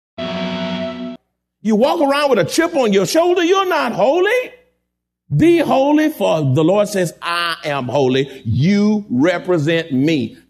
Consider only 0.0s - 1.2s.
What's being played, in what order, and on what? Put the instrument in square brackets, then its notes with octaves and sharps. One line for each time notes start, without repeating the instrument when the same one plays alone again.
[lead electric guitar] F2 F#3 [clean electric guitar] B2 [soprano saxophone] E5